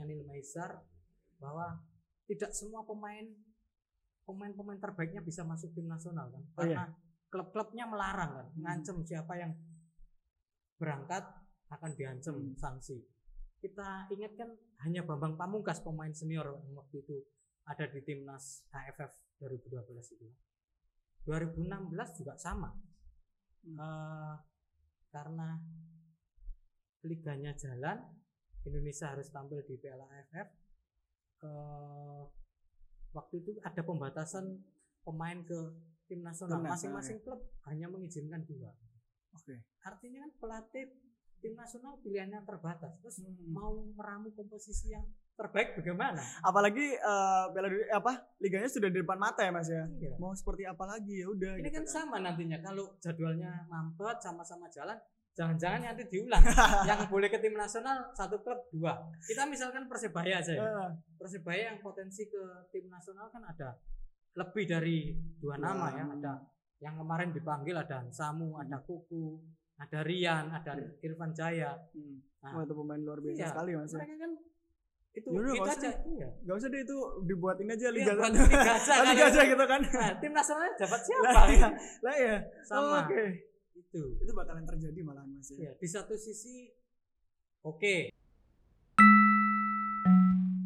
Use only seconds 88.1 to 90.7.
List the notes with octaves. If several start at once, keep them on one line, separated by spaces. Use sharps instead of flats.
G#3 E6 B6
F#3